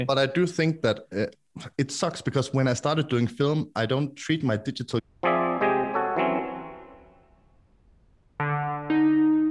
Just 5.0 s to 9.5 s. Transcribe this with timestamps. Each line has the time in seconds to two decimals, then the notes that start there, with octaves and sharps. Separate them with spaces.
5.23 F3 C4 G#4 D5 E5
5.61 C3 G#3 G4 D#5 G5 G#5
5.94 F#4 A4 C#5
6.16 E3 F#3 C4 C#4
8.40 D3
8.90 D#4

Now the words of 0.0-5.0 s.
But I do think that uh, it sucks because when I started doing film, I don't treat my digital